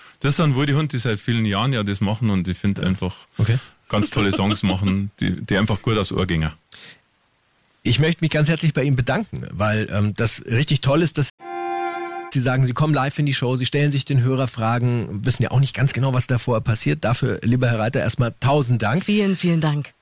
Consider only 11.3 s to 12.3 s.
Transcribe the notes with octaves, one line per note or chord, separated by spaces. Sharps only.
F4 G5